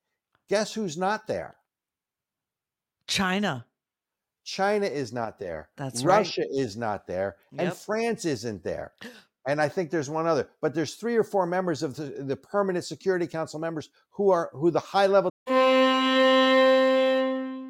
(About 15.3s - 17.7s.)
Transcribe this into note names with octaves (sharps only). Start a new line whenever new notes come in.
C4